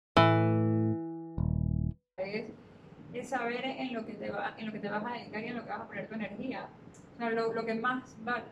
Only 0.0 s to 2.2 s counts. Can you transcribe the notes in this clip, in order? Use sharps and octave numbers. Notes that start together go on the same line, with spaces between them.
A2 E3 A3
D#1